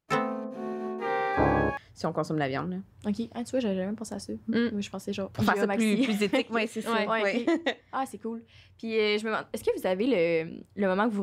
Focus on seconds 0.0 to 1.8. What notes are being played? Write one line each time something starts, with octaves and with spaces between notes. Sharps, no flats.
A3 B3 C4 A4
A3 F#4
G4 A#4 C5
C#2 G#2 D3 C#5 G#5